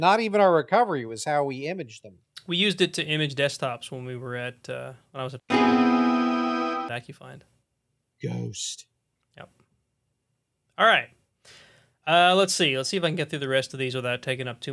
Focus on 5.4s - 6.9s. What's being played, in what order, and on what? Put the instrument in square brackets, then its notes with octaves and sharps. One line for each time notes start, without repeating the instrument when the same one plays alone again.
[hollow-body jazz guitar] B3 C4 G#4 [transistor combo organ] E4 G5 D#6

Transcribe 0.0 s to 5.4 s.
Not even our recovery was how we imaged them. we used it to image desktops when we were at uh, when I was at